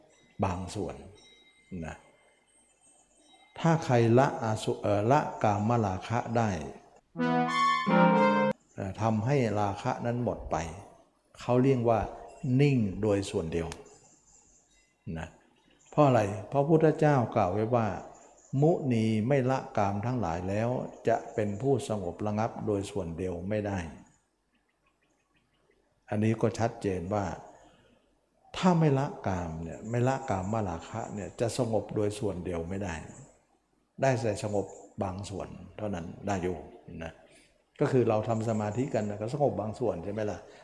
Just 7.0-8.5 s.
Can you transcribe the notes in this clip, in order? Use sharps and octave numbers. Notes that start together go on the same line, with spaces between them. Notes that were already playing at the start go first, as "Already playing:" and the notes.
E3 B3
C6 C#6 A6
F3 G#3 C4 D4 A#4
D3 C5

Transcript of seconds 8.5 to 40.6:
ทำให้ราคะนั้นหมดไปเขาเรียกว่านิ่งโดยส่วนเดียวนะเพราะอะไรเพราะพุทธเจ้ากล่าวไว้ว่ามุนีไม่ละกามทั้งหลายแล้วจะเป็นผู้สงบระงับโดยส่วนเดียวไม่ได้อันนี้ก็ชัดเจนว่าถ้าไม่ละกามเนี่ยไม่ละกามมาราคะเนี่ยจะสงบโดยส่วนเดียวไม่ได้ได้แต่สงบบางส่วนเท่านั้นได้อยู่นะก็คือเราทำสมาธิกันนะก็สงบบางส่วนใช่ไหมล่ะ